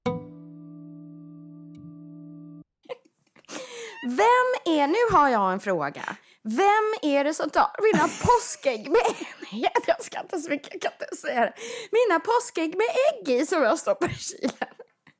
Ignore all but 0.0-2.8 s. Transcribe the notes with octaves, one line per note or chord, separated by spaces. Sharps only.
E3 B3 D4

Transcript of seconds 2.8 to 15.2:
Vem är... Nu har jag en fråga. Vem är det som tar mina påskägg med... Nej, jag ska inte så mycket, jag kan inte säga det. Mina påskägg med ägg i som jag stoppar i kylen.